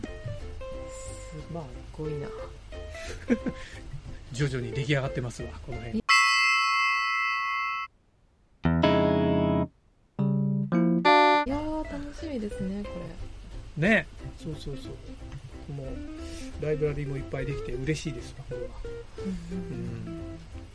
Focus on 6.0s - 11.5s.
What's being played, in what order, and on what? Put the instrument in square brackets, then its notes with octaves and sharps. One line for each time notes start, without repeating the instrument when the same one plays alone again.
[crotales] C#6 E6 B6 C7 E7
[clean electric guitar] E2
F2 C#3 G#3 D#4 E4
[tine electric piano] C#3 G3
F3 A#3 E4
[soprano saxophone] D4 [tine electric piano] F#4 F5